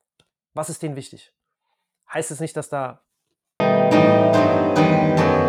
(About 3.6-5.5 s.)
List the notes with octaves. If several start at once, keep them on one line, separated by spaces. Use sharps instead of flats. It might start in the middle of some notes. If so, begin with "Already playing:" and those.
Already playing: B2 D#3 G3 A3 B3 D#4 D#5
A2 E3 G3 D#4 D#5
G2 F#3 B3 D#4 C5
E2 D#3 G3 D#4 B4
F#2 F#3 B3 A4